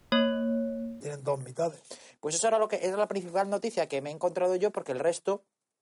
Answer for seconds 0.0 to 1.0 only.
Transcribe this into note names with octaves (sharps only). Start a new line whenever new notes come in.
A#3 C#5